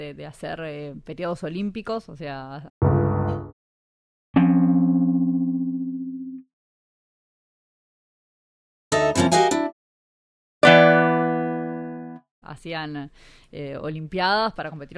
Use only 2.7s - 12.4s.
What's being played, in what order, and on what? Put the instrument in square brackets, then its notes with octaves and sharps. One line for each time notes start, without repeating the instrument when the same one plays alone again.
[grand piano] G1 C#2
[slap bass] F3 C4 C#4
[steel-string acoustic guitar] D2 D#4 A4 D#5 E5
C3 E3 F3 A#3 C#4
F#4 G4 A#4 D#5 F5 G#5
D4 E4
[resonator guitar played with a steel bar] E3 B3 D5